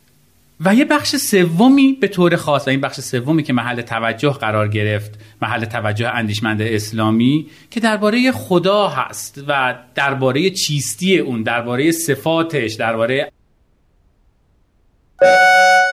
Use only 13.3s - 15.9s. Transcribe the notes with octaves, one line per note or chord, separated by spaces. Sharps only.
C#5 F#5